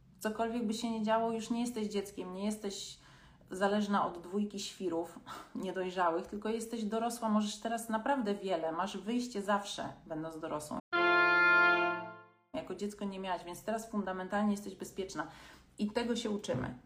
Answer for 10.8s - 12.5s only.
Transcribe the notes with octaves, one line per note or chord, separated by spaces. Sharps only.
A2 F3 A3 F4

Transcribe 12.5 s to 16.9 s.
Jako dziecko nie miałaś, więc teraz fundamentalnie jesteś bezpieczna. I tego się uczymy.